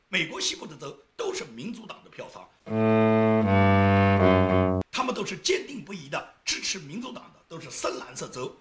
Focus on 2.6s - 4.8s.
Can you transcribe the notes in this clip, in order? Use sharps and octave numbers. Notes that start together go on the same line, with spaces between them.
A2
G2
F#2